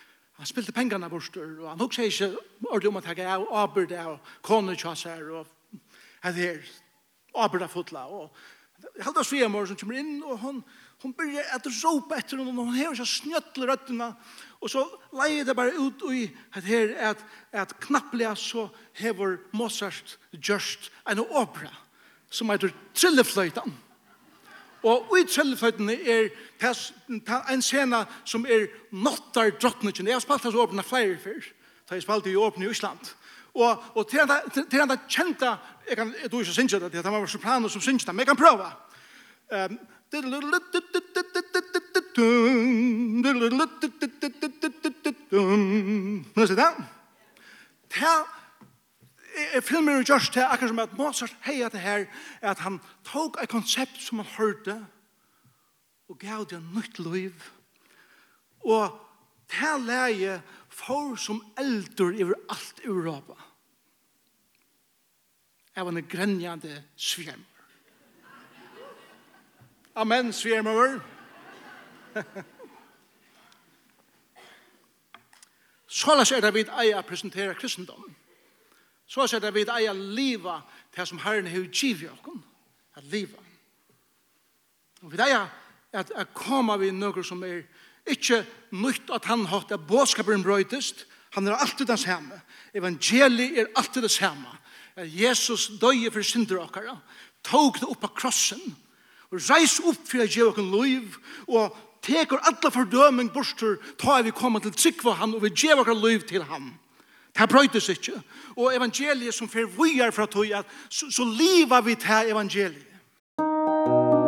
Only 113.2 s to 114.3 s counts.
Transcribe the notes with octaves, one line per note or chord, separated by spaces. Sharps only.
D#4
G5
B2
D4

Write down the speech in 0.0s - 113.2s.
han spilte pengene bort, og han hokk seg ikke ordentlig om at han gav arbeid av kone kjøy, og henne her, arbeid av fotla, og Halda Svemor som kommer inn og hon, hon byrjar at råpa etter henne og hon hever seg snjøttel røttene og så leier det bare ut i at her at, at knapplega så hever Mozart gjørst en opera som heter Trillefløytan og i Trillefløytan er en scena som er nottar drottningen jeg har spalt hans åpna flere før da jeg spalt i åpne i Ísland. Og, og til han, til, han da kjenta, jeg kan, du tror ikke synes det, det var soprano som synes det, men jeg kan prøve. Um, Nå ser det? Til jeg filmer jo just det, akkurat som at Mozart heier det her, at han tok et konsept som han hørte, og gav det en nytt liv. Og til leie, for som eldur over alt Europa. Jeg var en grenjande svjermer. Amen, svjermer. Så la seg det eia presentera kristendommen. Så seg det vidt eia liva til som Herren har givet oss. At liva. Og vi eia at, at koma vi nøkker som er Ikke nytt at han har at bådskaperen brøytest, han er alltid den samme. Evangeliet er alltid det samme. At Jesus døye for synder okkara, tog det opp av krossen, og reis opp for å gjøre okken liv, og teker alle fordøming borster, ta vi kommer til trikva han, og vi gjør okken liv til han. Det brøytes ikke. Og evangeliet som fer er fra tog, så, så livet vi til evangeliet.